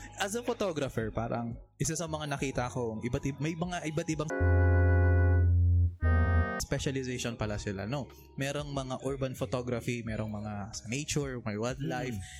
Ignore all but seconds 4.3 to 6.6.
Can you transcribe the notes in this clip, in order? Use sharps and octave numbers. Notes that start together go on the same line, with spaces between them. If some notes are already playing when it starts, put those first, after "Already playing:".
Already playing: F3 G#3 C#4 F#4 B4
F2
E2 C3 D#3 F#3 A#3 D#4
F2
E2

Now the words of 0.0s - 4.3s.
as a photographer, parang isa sa mga nakita ko, iba't, i- may mga iba't ibang